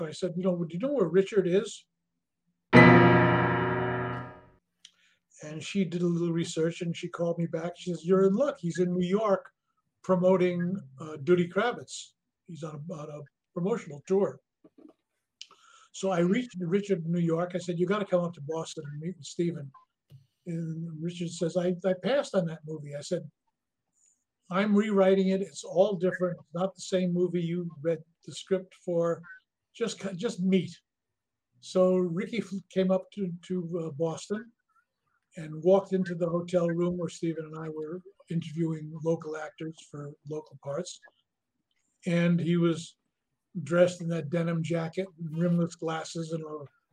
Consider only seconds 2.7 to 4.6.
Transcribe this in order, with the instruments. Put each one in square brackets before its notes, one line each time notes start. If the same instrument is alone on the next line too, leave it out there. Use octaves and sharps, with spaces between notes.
[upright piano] E1 F#2 B2 F3 B6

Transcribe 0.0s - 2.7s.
I said, you know, do you know where Richard is?